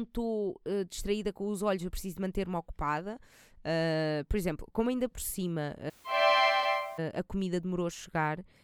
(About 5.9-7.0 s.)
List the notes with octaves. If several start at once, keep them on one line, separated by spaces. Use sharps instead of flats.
D5 E5 G5 C6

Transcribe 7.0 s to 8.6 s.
a comida demorou a chegar,